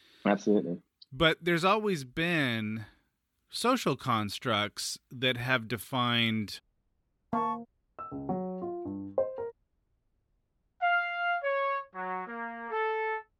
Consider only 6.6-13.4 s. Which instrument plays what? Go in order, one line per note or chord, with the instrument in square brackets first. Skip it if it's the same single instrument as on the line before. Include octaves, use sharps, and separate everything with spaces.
[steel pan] A#3 [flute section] A5 C#6
[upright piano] E6
C#2
F#3
F4
G2
C5
A#4
[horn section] F5
C#5
F#3
A#3
A4